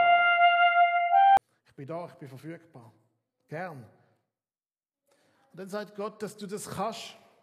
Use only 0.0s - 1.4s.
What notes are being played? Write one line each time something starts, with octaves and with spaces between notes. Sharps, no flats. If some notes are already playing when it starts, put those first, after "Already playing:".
Already playing: F5
G5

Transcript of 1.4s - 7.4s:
ich bin da, ich bin verfügbar. Gern. Und dann sagt Gott, dass du das kannst,